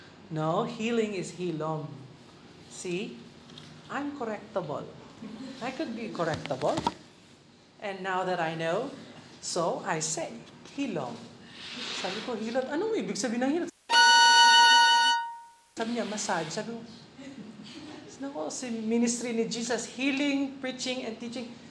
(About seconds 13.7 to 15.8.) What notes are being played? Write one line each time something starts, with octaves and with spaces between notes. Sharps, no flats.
A#5 F#6